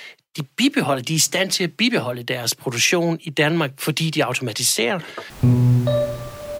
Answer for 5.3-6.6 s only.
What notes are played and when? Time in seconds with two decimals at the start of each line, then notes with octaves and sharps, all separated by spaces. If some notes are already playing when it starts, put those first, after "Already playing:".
5.43 B2
5.87 D5